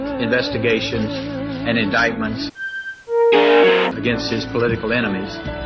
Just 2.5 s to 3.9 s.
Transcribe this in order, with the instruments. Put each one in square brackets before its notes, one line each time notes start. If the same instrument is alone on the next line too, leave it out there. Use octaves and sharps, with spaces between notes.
[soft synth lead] G6
A#4
[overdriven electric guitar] D4 G#4
F#3 C4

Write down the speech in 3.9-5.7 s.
against his political enemies,